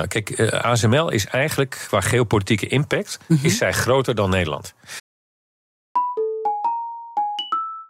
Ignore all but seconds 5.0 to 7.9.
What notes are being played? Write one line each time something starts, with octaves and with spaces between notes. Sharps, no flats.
B5
A4
G#5
A#5
G#5
F#7
E6